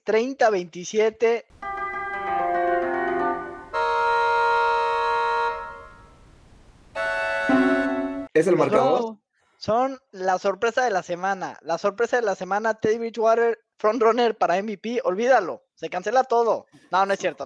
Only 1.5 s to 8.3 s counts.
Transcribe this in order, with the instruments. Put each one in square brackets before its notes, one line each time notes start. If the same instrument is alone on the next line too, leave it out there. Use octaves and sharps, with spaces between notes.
[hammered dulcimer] G4
G4
G4
G3
F3
C5
F#4
F4
C3
F#4
F3
D4
[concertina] A#4 C#5 D#5 C6 E6
[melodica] C#5 F#5 A5 [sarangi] E5
[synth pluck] C4 F#4 [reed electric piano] C#4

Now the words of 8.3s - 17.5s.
¿Es el marcador? Son la sorpresa de la semana. La sorpresa de la semana, Teddy Bridgewater, frontrunner para MVP. Olvídalo. Se cancela todo. No, no es cierto.